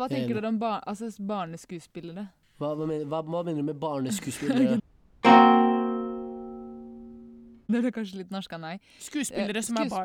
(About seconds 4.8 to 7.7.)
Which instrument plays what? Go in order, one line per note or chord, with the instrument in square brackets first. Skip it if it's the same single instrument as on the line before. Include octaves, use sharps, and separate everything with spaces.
[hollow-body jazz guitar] A#3 C4 F#4